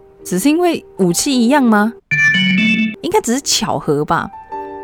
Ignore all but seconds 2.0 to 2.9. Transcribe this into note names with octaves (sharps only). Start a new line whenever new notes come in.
D3
F#3
A3